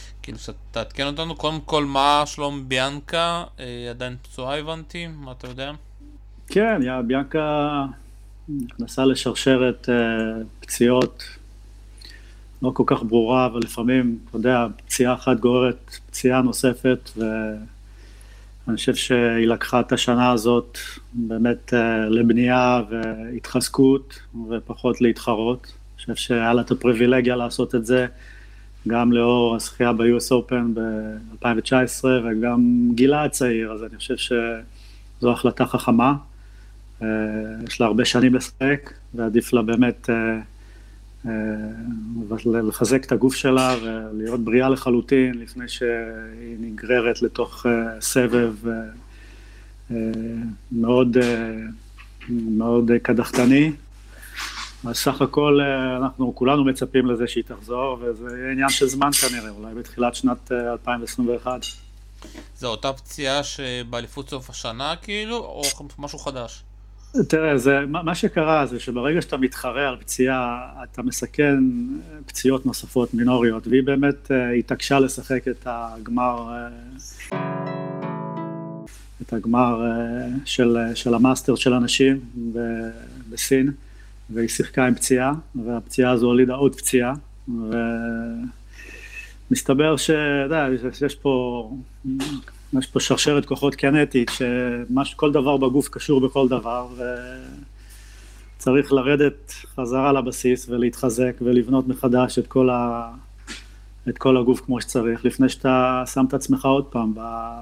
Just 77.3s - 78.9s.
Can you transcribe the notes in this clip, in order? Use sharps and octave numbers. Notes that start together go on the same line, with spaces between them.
F#2 C#3 E3 E5
E5
A2 E3
E4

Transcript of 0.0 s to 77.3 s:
כאילו שתעדכן אותנו. קודם כל, מה שלום ביאנקה? אה, עדיין פצועה הבנתי, מה אתה יודע? כן, יא, ביאנקה נכנסה לשרשרת אה, פציעות לא כל כך ברורה, אבל לפעמים, אתה יודע, פציעה אחת גוררת פציעה נוספת, ואני חושב שהיא לקחה את השנה הזאת באמת אה, לבנייה והתחזקות, ופחות להתחרות. אני חושב שהיה לה את הפריבילגיה לעשות את זה, גם לאור הזכייה ב-US Open ב-2019, וגם גילה הצעיר, אז אני חושב שזו החלטה חכמה. אה, יש לה הרבה שנים לשחק, ועדיף לה באמת... אה, לחזק את הגוף שלה ולהיות בריאה לחלוטין לפני שהיא נגררת לתוך אה, סבב אה, מאוד, מאוד קדחתני. אז סך הכל אנחנו כולנו מצפים לזה שהיא תחזור, וזה עניין של זמן כנראה, אולי בתחילת שנת 2021. זה אותה פציעה שבאליפות סוף השנה כאילו, או משהו חדש? תראה, זה, מה שקרה זה שברגע שאתה מתחרה על פציעה, אתה מסכן פציעות נוספות מינוריות, והיא באמת uh, התעקשה לשחק את הגמר, uh,